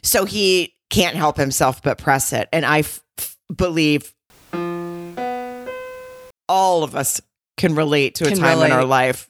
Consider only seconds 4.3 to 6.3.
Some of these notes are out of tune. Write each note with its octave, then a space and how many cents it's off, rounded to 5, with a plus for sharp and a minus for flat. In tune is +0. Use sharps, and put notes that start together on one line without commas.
F3 -20
B3 +0
C5 -45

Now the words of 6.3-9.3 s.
all of us can relate to a Can time in our life.